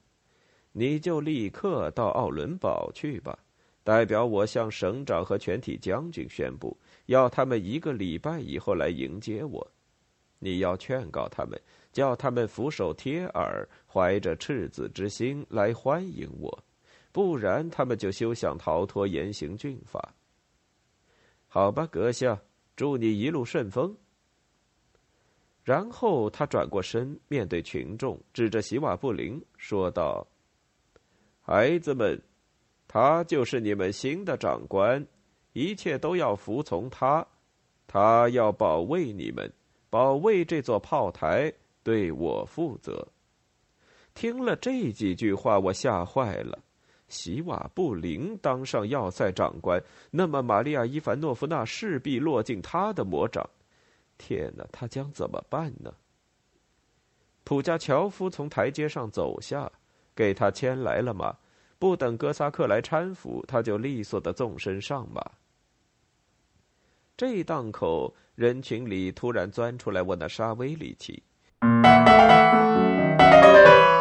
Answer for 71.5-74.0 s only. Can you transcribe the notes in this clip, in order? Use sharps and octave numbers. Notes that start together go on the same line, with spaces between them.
A#2
E3 E5 F#5
A3 E5 F#5
F5 G5
E3 E5 F#5
A3
F#2
D#3
F#2 E5 F#5
D#5 F5
G3 C#5 D#5
C5 D5
E3 B4 C#5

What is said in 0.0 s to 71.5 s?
你就立刻到奥伦堡去吧，代表我向省长和全体将军宣布，要他们一个礼拜以后来迎接我。”你要劝告他们，叫他们俯首贴耳，怀着赤子之心来欢迎我，不然他们就休想逃脱严刑峻法。好吧，阁下，祝你一路顺风。然后他转过身，面对群众，指着席瓦布林说道：“孩子们，他就是你们新的长官，一切都要服从他，他要保卫你们。”保卫这座炮台，对我负责。听了这几句话，我吓坏了。席瓦布林当上要塞长官，那么玛利亚伊凡诺夫娜势必落进他的魔掌。天哪，他将怎么办呢？普加乔夫从台阶上走下，给他牵来了马。不等哥萨克来搀扶，他就利索的纵身上马。这档口，人群里突然钻出来我那沙威里奇，